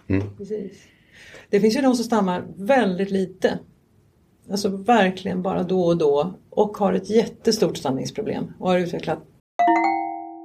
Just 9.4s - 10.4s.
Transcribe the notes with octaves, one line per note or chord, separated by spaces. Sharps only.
F5
E4
F#5
G5